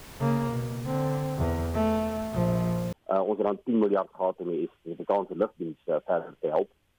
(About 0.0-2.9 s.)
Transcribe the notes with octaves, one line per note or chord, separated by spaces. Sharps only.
C#3 A#3
B2
D3 C4
E2
A3
A#1 F3